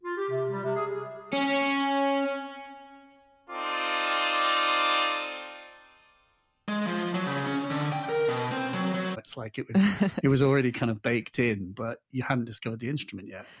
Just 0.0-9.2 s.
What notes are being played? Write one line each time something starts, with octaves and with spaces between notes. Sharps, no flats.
F4
G4
C3
G3
C3
G#4
C#4
C4 D#4 F4 A4 D5 D6
G#3
F3
F#3
C#3
C#4
D3
G5
A#4
B2
C4
F#3
F#3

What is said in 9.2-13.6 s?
It's like it would, it was already kind of baked in, but you hadn't discovered the instrument yet.